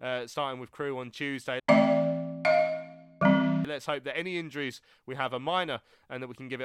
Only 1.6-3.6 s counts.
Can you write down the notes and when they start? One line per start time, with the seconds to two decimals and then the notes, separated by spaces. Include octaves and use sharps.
1.68 E3 A3 C4 D5 E5
2.45 D#5 F5
3.21 E3 G3 C4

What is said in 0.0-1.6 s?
starting with Crewe on Tuesday.